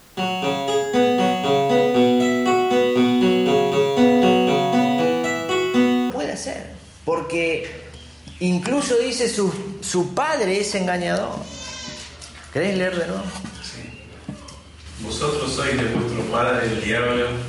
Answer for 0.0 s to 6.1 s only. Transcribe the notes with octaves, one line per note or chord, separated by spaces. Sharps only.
F#3
C#3
G#4
B3
F#3
C#3
B3
B2
E5
F#4
B3
B2
F#3
C#3
C#3
B3
F#3
C#3
B3
E3
E5
F#4
B3